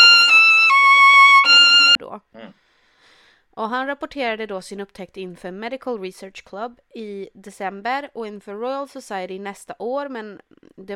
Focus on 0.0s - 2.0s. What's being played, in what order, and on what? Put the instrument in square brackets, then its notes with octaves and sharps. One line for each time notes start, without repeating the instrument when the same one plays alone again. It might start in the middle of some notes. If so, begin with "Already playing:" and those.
Already playing: [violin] F6
E6
C#6
F6